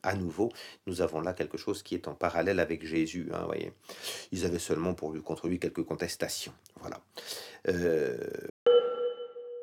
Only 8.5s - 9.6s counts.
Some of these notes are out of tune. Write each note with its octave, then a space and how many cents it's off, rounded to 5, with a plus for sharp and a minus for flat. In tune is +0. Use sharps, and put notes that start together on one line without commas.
B4 -40